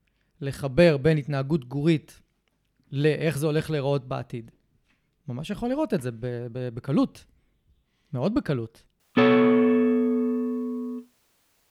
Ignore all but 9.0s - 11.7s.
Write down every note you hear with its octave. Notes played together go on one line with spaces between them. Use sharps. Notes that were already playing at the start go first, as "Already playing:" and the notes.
B3 A4 C#5